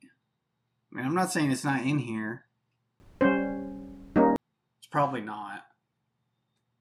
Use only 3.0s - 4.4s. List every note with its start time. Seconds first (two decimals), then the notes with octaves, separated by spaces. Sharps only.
3.21 G3 C#4 C5
4.16 G3 A#3 C#4 D#4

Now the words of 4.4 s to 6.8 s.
Probably not.